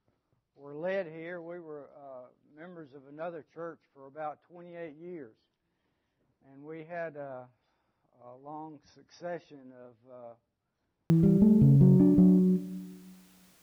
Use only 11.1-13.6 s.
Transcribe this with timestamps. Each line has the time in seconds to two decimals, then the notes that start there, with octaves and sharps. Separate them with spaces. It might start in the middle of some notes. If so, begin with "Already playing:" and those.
Already playing: E3
11.23 G3
11.42 A3
11.61 C#3
11.81 F#3
12.00 D4
12.18 F#3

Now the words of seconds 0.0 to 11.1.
were led here, we were uh, members of another church for about 28 years. And we had a, a long succession of uh,